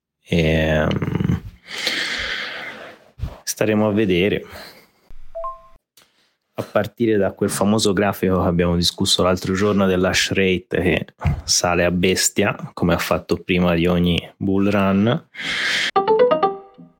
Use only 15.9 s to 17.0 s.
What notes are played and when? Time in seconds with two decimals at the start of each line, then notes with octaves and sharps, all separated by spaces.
15.96 G4
16.08 A4
16.19 B4
16.31 D#4
16.43 G4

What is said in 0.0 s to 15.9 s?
E um, staremo a vedere. A partire da quel famoso grafico che abbiamo discusso l'altro giorno dell'hash rate che sale a bestia come ha fatto prima di ogni bull run